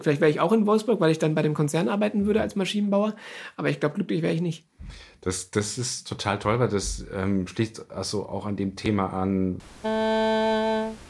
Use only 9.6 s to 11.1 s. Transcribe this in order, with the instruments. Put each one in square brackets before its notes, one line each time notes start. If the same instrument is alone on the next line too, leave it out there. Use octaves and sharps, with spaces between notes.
[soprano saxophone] A3